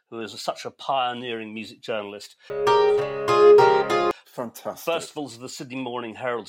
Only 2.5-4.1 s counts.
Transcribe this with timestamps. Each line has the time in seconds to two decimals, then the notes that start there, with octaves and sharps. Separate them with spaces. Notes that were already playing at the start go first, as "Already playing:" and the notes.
Already playing: C#3 G#3
2.67 G4 A#4
2.98 C#3 F3
3.01 G#3
3.28 F4 G#4
3.58 C#3 F3 G#3 G4 A#4
3.90 F4 G#4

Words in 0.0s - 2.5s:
who is such a pioneering music journalist.